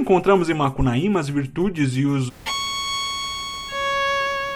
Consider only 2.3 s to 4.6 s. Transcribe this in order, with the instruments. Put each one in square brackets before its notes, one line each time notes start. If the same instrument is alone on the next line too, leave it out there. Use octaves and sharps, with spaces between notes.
[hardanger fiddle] C#6
[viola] C#5